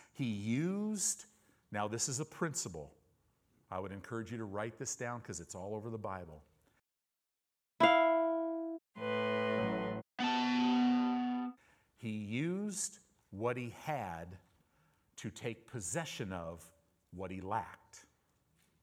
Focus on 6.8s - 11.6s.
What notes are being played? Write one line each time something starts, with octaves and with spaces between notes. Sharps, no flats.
E4 F5
A2 B4 C6
A1 F#3
B3 A5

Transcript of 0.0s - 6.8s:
He used, now, this is a principle. I would encourage you to write this down because it's all over the Bible.